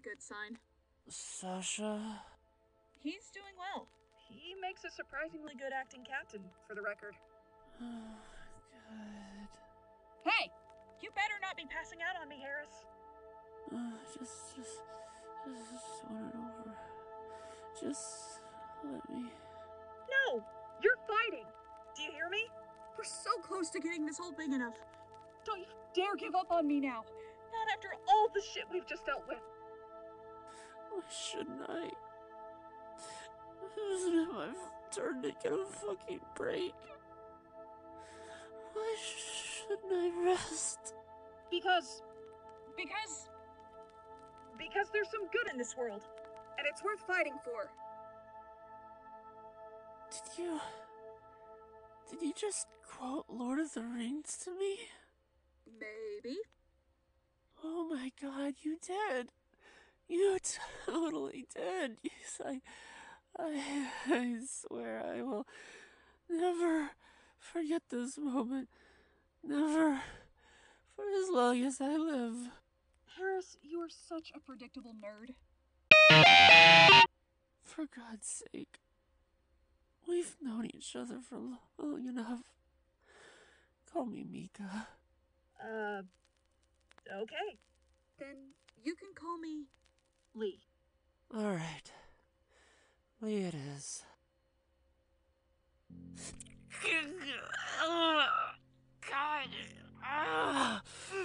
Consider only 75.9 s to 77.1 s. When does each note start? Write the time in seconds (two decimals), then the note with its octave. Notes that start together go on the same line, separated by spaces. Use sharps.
75.92 D#5
76.10 D#3
76.23 F5 G5
76.49 E5 G#5
76.88 G4 A#5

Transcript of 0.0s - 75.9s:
a good sign. Sasha? He's doing well. He makes a surprisingly good acting captain, for the record. Good. Hey! You better not be passing out on me, Harris. Uh, just, just, just, want it over. Just let me. No! You're fighting! Do you hear me? We're so close to getting this hole big enough. Don't you dare give up on me now! Not after all the shit we've just dealt with. Why shouldn't I? Isn't it my turn to get a fucking break? Why shouldn't I rest? Because. Because. Because there's some good in this world, and it's worth fighting for. Did you. Did you just quote Lord of the Rings to me? Maybe. Oh my god, you did. You totally did. Yes, I, I, I swear I will never forget this moment. Never. For as long as I live. Harris, you are such a predictable nerd.